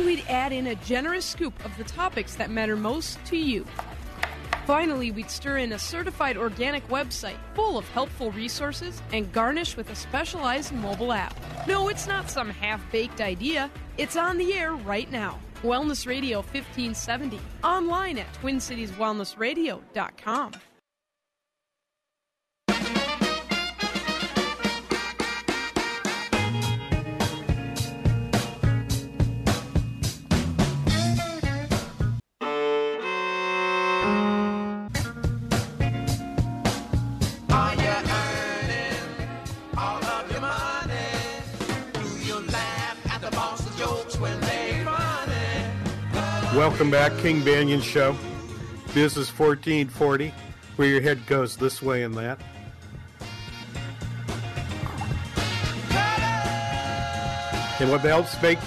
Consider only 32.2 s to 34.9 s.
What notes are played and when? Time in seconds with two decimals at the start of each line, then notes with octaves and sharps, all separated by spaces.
32.41 D3 A4
33.01 F#3 C5
34.01 G#3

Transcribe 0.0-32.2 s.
we'd add in a generous scoop of the topics that matter most to you. Finally, we'd stir in a certified organic website full of helpful resources and garnish with a specialized mobile app. No, it's not some half baked idea, it's on the air right now. Wellness Radio 1570, online at TwinCitiesWellnessRadio.com.